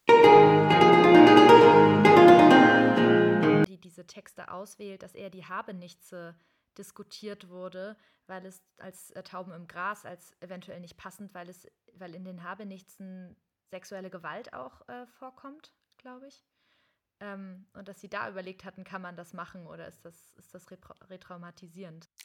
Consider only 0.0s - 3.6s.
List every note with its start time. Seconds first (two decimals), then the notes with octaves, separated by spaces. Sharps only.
0.09 A#4
0.24 G#2 D#3 G#3 G#4
0.70 F2 F3 G#3 G#4
0.81 G#4
0.93 G#4
1.04 F4
1.14 A#2 G#3 D#4
1.27 G#4
1.37 G#4
1.49 A#4
1.61 G#2 D#3 G#3
2.05 F2 F3 G#3 G#4
2.17 F4
2.28 F4
2.39 D#4
2.51 A#2 G#3 C4
2.96 A#2 F3 G#3
3.43 D#3 G#3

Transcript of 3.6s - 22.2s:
die diese Texte auswählt, dass eher die Habenichtse diskutiert wurde, weil es als äh, Tauben im Gras als eventuell nicht passend, weil es, weil in den Habenichtsen sexuelle Gewalt auch äh, vorkommt, glaube ich. Ähm, und dass sie da überlegt hatten, kann man das machen oder ist das, ist das retraumatisierend?